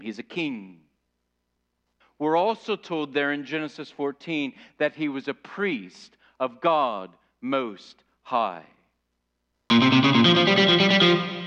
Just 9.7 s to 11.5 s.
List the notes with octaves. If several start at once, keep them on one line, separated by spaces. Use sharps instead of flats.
A#2
C3
C3
C#3
A#2
F3
F3
G3
G3
F3
G3
G3
F3